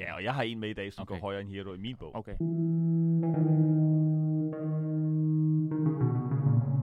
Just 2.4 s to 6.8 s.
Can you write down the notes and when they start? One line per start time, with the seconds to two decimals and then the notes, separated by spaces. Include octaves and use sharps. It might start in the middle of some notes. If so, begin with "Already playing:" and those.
Already playing: E3
3.23 E3
3.34 D#3
4.52 D#3
5.71 D#3
5.86 C#3
6.01 B2
6.15 B2
6.31 C#3
6.46 A#2
6.61 C#3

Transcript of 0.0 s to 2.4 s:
Ja, og jeg har en med i dag, som Okay. går højere end Hierro i min bog. Okay.